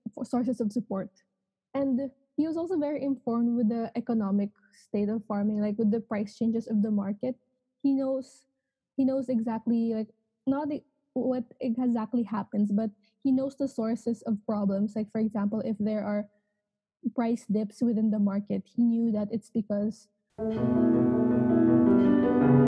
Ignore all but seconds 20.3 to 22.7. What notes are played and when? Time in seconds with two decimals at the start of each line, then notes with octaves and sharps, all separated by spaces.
20.38 A3
20.56 B2
20.75 E4
20.93 B2
21.12 A3
21.31 B2
21.49 E4
21.68 B2
21.86 G3
22.04 D4
22.23 B3
22.41 C#3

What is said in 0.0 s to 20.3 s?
sources of support and he was also very informed with the economic state of farming like with the price changes of the market he knows he knows exactly like not the, what exactly happens but he knows the sources of problems. Like for example if there are price dips within the market he knew that it's because